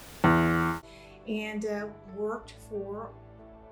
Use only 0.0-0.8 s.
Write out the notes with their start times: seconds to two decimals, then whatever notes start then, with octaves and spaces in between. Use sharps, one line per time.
0.24 E2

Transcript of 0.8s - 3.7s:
And uh, worked for